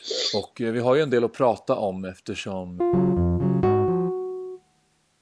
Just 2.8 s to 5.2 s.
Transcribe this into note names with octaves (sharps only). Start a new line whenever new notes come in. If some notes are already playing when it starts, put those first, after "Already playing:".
Already playing: F4
C#3 F#3
F2
C#3 F#3
G#2 F#4
F3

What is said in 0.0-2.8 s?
Och eh, vi har ju en del att prata om eftersom